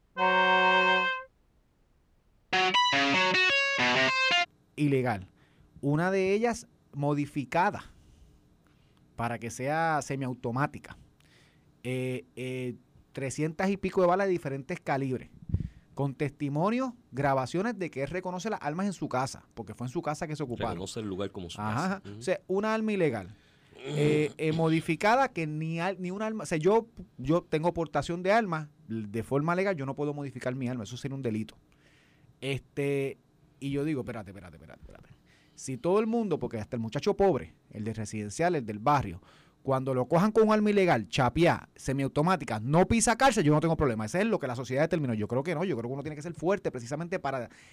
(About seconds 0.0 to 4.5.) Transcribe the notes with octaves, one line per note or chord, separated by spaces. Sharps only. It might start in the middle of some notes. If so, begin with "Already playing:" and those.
F#3 F#4 C5 F#5 A#5
F#3
B5
C#3
F#3
F#4
C#5
B2
C3
C5
F4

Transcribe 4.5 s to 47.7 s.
ilegal una de ellas modificada para que sea semiautomática. Eh, eh, 300 y pico de balas de diferentes calibres. Con testimonios, grabaciones de que él reconoce las armas en su casa, porque fue en su casa que se ocuparon. Reconoce el lugar como su Ajá, casa. O sea, una arma ilegal. Eh, eh, modificada que ni, al- ni un arma, o sea, yo, yo tengo portación de armas de forma legal, yo no puedo modificar mi arma, eso sería un delito. Este, y yo digo, espérate, espérate, espérate, espérate. Si todo el mundo, porque hasta el muchacho pobre, el de residencial, el del barrio, cuando lo cojan con un arma ilegal, chapia, semiautomática, no pisa cárcel, yo no tengo problema. Ese es lo que la sociedad determinó. Yo creo que no, yo creo que uno tiene que ser fuerte precisamente para